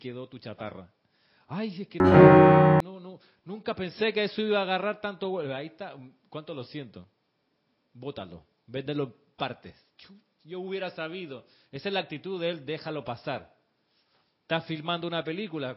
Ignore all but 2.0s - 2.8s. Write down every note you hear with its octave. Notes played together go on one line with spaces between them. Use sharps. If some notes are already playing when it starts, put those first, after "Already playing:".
Already playing: F#2
D#3 F#3